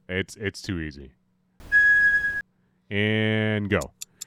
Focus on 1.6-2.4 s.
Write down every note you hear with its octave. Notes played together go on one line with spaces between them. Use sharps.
G#6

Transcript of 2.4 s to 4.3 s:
And go.